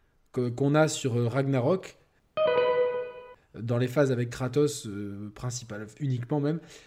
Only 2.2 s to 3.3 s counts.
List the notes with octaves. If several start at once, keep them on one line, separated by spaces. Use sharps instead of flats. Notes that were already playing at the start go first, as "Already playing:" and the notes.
D#5
B4
B4